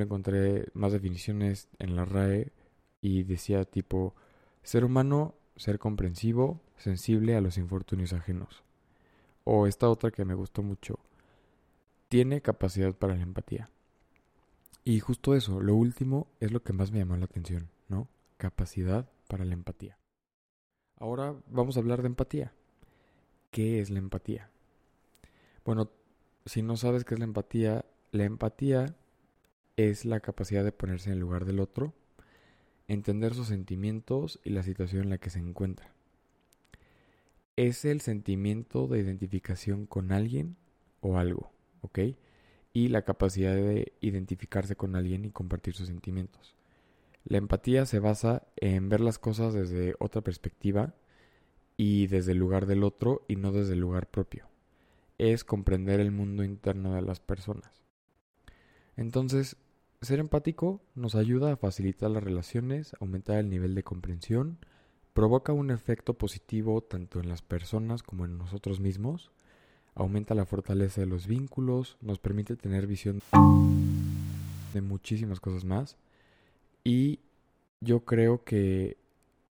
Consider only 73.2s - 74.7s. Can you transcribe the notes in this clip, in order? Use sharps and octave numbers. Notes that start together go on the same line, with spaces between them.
F#2 D3 G#3 D4 A5 C#6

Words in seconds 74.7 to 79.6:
de muchísimas cosas más y yo creo que